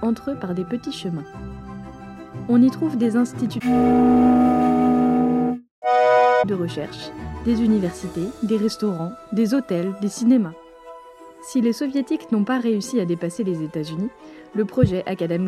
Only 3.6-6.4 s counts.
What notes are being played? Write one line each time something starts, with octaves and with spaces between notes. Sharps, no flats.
E2 D#3 B3
B4 D#5 F#5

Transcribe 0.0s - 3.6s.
entre eux par des petits chemins. On y trouve des instituts